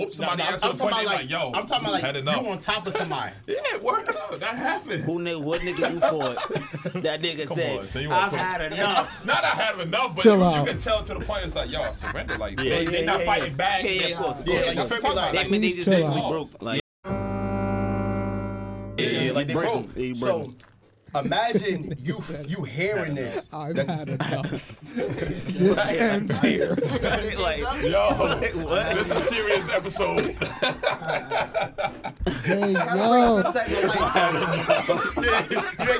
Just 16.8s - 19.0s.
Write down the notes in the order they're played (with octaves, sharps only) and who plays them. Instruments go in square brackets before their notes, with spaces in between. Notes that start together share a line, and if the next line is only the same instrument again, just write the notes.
[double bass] G#1 G3